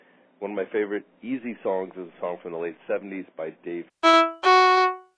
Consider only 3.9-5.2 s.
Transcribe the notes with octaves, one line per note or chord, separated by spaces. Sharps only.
E4
F#4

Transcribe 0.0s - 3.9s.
One of my favorite easy songs is a song from the late 70s by Dave